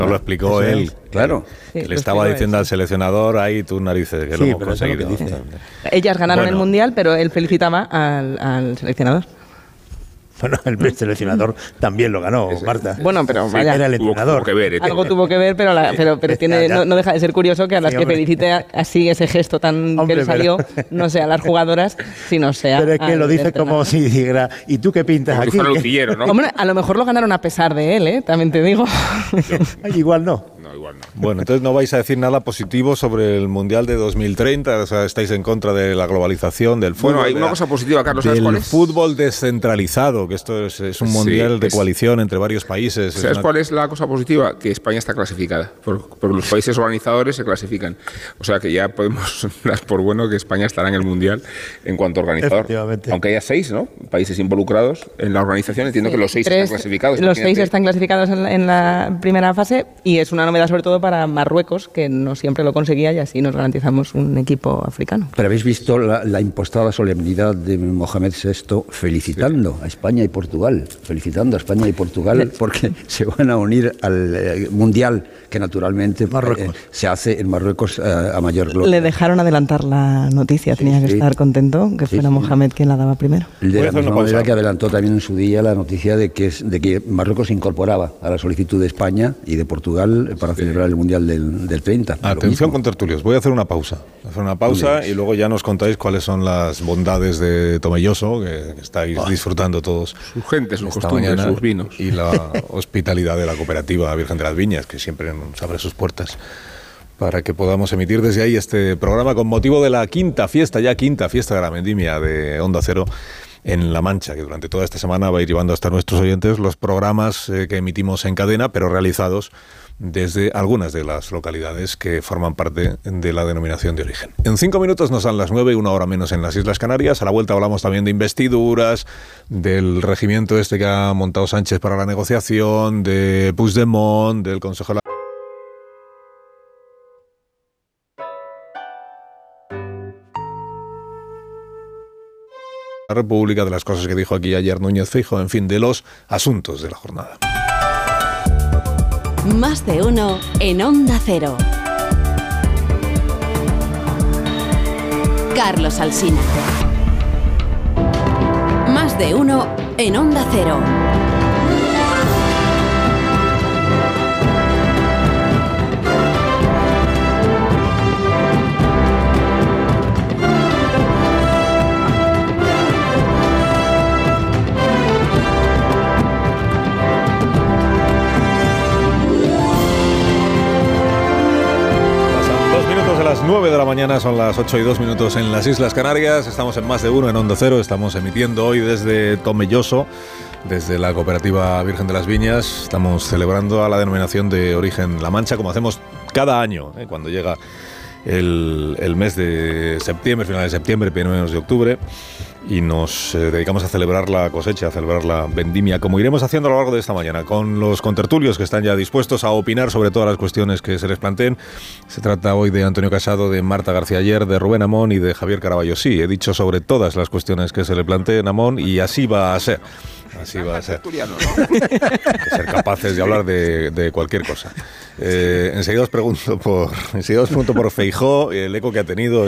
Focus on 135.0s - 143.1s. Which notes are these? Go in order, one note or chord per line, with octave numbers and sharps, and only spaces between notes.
G#4 B4 C5 C6
B4 C#5 E5 B5 D#6 A6
F#5 G5 A5 D6
G2 B3 F#4 D5
G#1 A4 A#5
C5